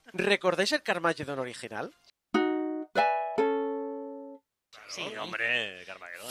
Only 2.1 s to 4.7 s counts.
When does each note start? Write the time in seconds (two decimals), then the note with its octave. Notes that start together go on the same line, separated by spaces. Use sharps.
2.34 D#4 F#4
2.95 B4 D5 E5 G#5
3.38 C#4 A4